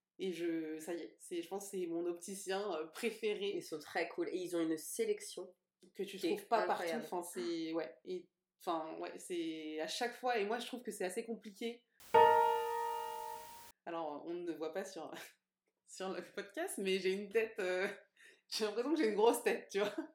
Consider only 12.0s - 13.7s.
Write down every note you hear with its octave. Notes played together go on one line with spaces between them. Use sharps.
A#4 D#5 A5 A#5